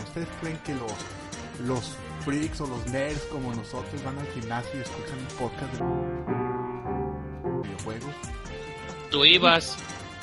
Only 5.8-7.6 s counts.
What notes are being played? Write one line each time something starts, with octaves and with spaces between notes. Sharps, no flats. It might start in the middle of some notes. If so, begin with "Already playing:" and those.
Already playing: D2 C3 F3 F5
C2 B2 G3
D2 C3 G3
C3 F3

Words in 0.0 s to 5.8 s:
¿Ustedes creen que los, los freaks o los nerds como nosotros van al gimnasio y escuchan un podcast de